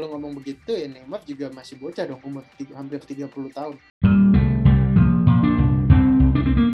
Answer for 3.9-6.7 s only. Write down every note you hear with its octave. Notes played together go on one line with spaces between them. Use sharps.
A#2 G3
C2 A3
C2 G3
A#2 F3
A#2
D4
C2
C2 C4
C2
D4
C4
A#3